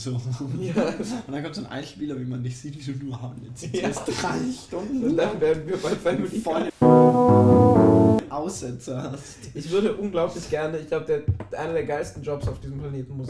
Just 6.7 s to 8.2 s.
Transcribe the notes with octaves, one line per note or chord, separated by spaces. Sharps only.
B2 D#3 B3
B3
G#2 B2
B3
F#2 A2
F#2 A2 A3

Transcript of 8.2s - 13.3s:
den Aussetzer hast. Ich würde unglaublich gerne, ich glaube, der, einer der geilsten Jobs auf diesem Planeten muss